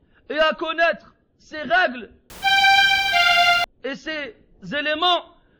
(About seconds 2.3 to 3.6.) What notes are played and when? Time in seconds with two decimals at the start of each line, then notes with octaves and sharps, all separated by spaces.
2.41 G5
3.11 F5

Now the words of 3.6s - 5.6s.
et ses éléments